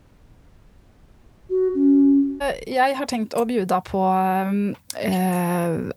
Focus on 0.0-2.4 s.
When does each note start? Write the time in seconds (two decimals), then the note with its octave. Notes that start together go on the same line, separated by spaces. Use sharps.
1.50 F#4
1.75 C#4